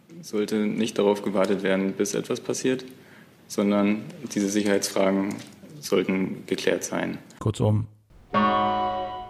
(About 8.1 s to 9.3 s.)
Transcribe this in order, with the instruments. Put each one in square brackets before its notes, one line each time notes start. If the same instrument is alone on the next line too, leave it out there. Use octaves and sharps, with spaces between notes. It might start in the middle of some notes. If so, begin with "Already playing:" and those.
[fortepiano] G#2 [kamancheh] F#4 B5 [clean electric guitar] C#5